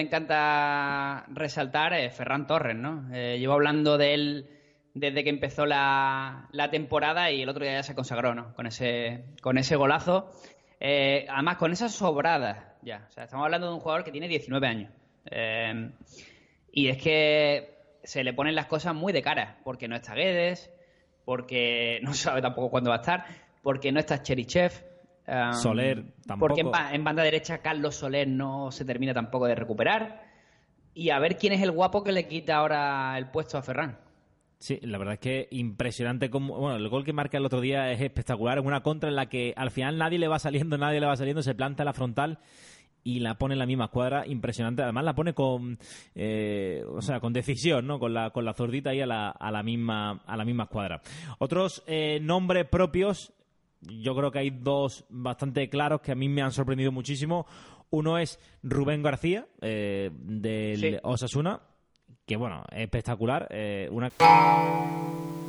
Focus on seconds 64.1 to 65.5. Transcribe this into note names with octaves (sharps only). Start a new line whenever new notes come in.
D3 E3 B4 G#5 A#5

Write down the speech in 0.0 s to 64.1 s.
encanta resaltar Ferran Torres, ¿no? Llevo hablando de él desde que empezó la, la temporada y el otro día ya se consagró, ¿no? Con ese, con ese golazo. Además, con esas sobradas, ya. O sea, estamos hablando de un jugador que tiene 19 años. Eh, y es que se le ponen las cosas muy de cara, porque no está Guedes, porque no sabe tampoco cuándo va a estar, porque no está Cherichev. um, Soler, tampoco. Porque en, en banda derecha Carlos Soler no se termina tampoco de recuperar. Y a ver quién es el guapo que le quita ahora el puesto a Ferran. Sí, la verdad es que impresionante como bueno, el gol que marca el otro día es espectacular, es una contra en la que al final nadie le va saliendo, nadie le va saliendo, se planta la frontal y la pone en la misma escuadra, impresionante. Además la pone con, eh, o sea, con decisión, ¿no? Con la con la zurdita ahí a la, a la misma a la misma escuadra. Otros eh, nombres propios, yo creo que hay dos bastante claros que a mí me han sorprendido muchísimo. Uno es Rubén García eh, del Sí. Osasuna que bueno, espectacular, eh, una